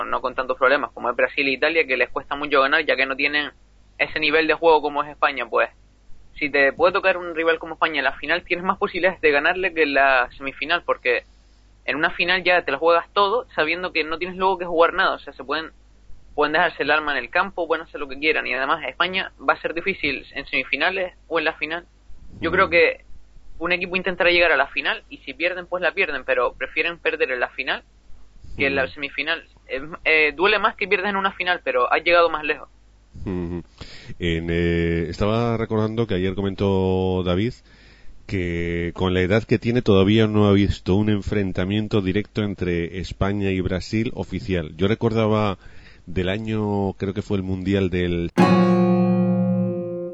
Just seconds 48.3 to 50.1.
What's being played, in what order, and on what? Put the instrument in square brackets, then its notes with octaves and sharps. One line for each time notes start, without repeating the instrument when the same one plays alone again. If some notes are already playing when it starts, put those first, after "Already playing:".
[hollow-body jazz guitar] A#2 F#3 G#5 [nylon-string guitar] F3 F#4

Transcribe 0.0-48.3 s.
no con tantos problemas como es Brasil e Italia que les cuesta mucho ganar ya que no tienen ese nivel de juego como es España, pues si te puede tocar un rival como España en la final tienes más posibilidades de ganarle que en la semifinal porque en una final ya te lo juegas todo sabiendo que no tienes luego que jugar nada, o sea, se pueden pueden dejarse el arma en el campo, pueden hacer lo que quieran y además España va a ser difícil en semifinales o en la final. Yo creo que un equipo intentará llegar a la final y si pierden pues la pierden, pero prefieren perder en la final que en la semifinal. Eh, duele más que pierdas en una final, pero has llegado más lejos. Eh, estaba recordando que ayer comentó David que con la edad que tiene todavía no ha visto un enfrentamiento directo entre España y Brasil oficial. Yo recordaba del año, creo que fue el Mundial del